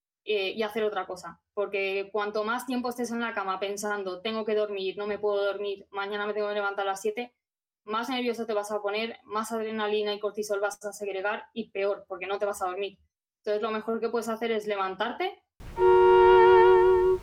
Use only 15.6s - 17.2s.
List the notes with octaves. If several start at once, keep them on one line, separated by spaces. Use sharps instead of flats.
F#4 A#4